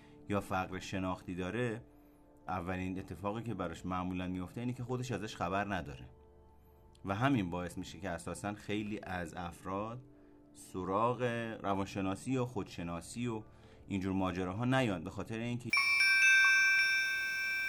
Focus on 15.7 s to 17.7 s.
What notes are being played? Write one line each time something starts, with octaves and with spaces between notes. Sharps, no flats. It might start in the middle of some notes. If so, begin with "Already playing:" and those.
D7
C#6 C#7
G6 D7
G6 E7
C#6
C#6
D7